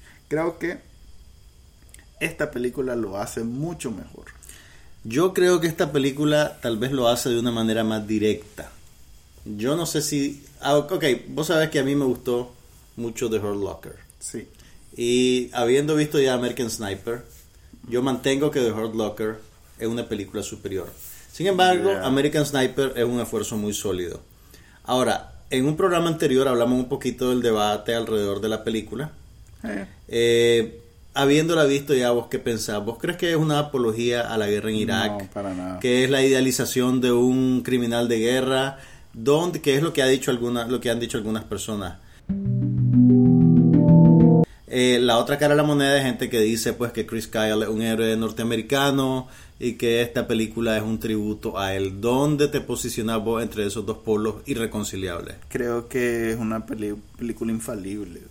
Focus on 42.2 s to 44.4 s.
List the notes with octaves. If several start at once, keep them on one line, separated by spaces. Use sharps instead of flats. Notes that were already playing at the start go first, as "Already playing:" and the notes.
G3
B2
D4
B2
B3
G4
E3
E3
A#3
D4
E3
A#3
A#3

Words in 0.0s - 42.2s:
Creo que esta película lo hace mucho mejor. Yo creo que esta película tal vez lo hace de una manera más directa. Yo no sé si... ah, ok, vos sabés que a mí me gustó mucho The Hurt Locker. Sí. Y habiendo visto ya American Sniper, yo mantengo que The Hurt Locker es una película superior. Sin embargo, Yeah. American Sniper es un esfuerzo muy sólido. Ahora, en un programa anterior hablamos un poquito del debate alrededor de la película. Eh, Eh, habiéndola visto ya, ¿vos qué pensás? ¿Vos crees que es una apología a la guerra en Irak? No, para nada. Que es la idealización de un criminal de guerra, donde, que es lo que ha dicho alguna, lo que han dicho algunas personas.